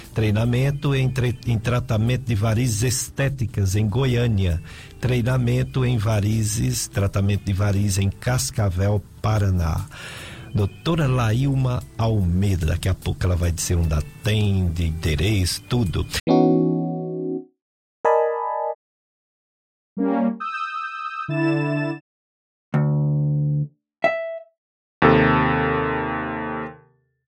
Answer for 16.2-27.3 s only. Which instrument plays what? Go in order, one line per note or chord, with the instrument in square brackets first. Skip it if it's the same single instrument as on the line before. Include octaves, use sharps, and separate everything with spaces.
[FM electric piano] E3 B3 C#4 D#4 F#4
A#4 D5 D#5 G#5 A5 B5
[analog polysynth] G3 A#3 C#4
D#6 E6 G6
D3 E4 A6 E7
[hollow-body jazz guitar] D2
E5
[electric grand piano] D#2 C3 A4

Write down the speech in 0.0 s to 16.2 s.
Treinamento em, em tratamento de varizes estéticas em Goiânia. Treinamento em varizes, tratamento de varizes em Cascavel, Paraná doutora Lailma Almeida. Daqui a pouco ela vai dizer onde atende, endereço, tudo.